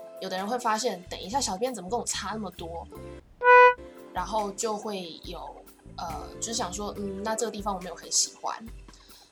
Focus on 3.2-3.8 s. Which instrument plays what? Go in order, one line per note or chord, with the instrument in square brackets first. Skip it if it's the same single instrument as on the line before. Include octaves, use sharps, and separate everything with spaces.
[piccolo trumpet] B4